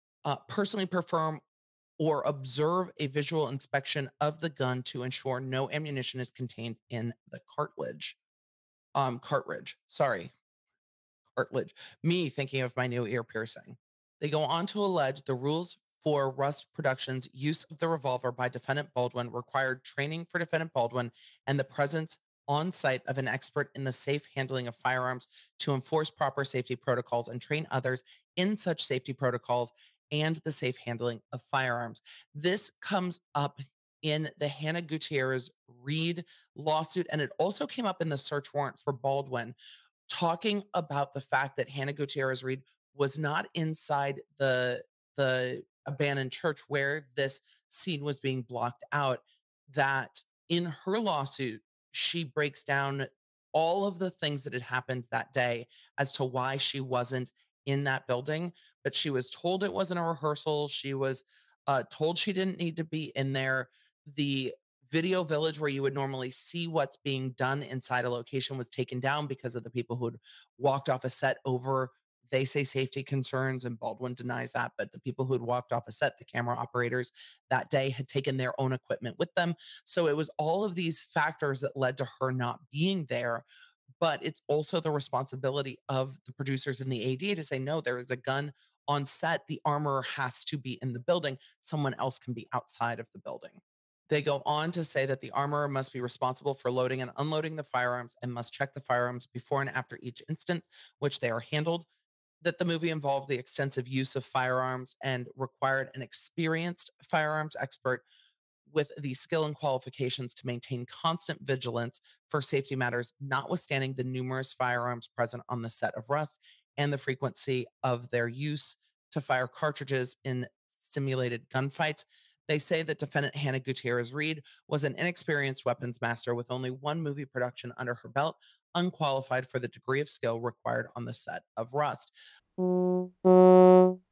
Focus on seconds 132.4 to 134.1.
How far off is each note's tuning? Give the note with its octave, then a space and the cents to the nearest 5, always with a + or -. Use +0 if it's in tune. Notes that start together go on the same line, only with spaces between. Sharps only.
F#3 -35
F#3 -15